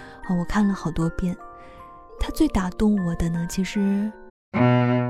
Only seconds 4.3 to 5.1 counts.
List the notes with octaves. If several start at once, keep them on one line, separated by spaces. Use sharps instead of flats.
B2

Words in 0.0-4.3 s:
啊，我看了好多遍。它最打动我的呢，其实。